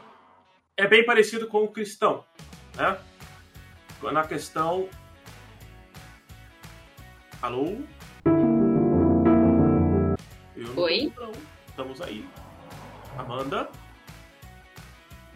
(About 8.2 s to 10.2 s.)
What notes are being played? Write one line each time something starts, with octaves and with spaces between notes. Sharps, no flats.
D3 E4
A#3
G3
D3 F4
F2
E4
A#3
A#3 E4
F2
D3
F2
G3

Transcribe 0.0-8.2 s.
É bem parecido com o cristão, né? Na questão. Alô?